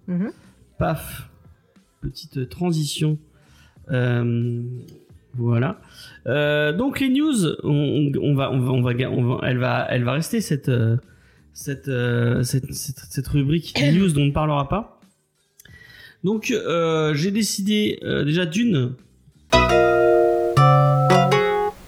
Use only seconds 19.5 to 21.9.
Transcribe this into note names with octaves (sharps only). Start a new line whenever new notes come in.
B1 B4 E5 D#6
F4 A#4 D#5 F5
C#3 C5 D5 F#5 E6
F#3 B4 D#5 F5
F#4 G#4